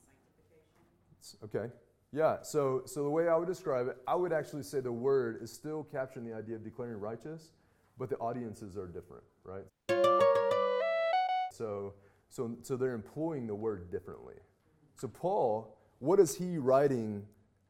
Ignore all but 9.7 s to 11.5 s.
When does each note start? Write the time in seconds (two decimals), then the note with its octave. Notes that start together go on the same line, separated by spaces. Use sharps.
9.89 F4 C#5
10.04 D5
10.20 A#4 C#5
10.35 C#5
10.50 B4 D5
10.81 E5
11.13 F#5
11.29 F#5